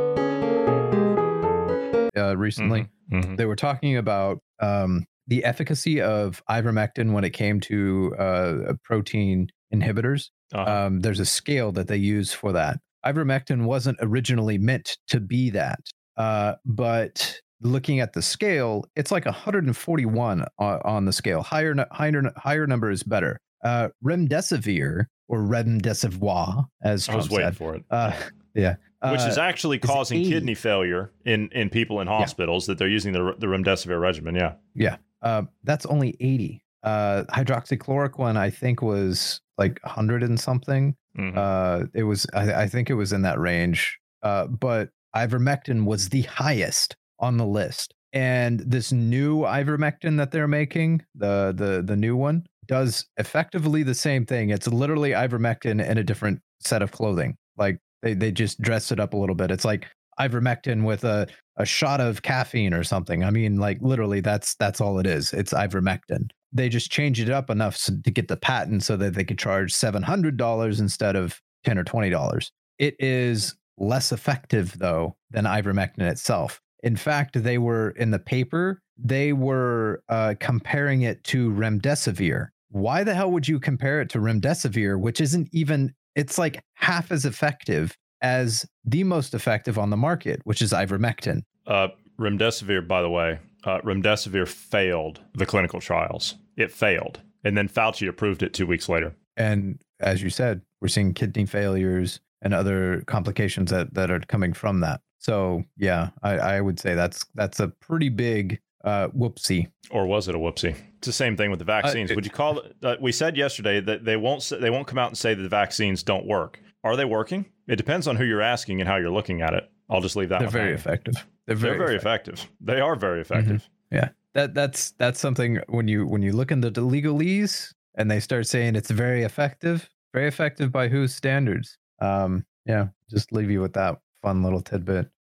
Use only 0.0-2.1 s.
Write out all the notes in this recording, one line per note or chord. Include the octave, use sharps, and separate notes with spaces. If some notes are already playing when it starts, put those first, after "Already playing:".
Already playing: D3 B3
C#4 G#4
A#3 A4
A#4
A4
B2 G#4
G#3 G4
E3 G#4
F2 A4
C#4 B4
A#3 A#4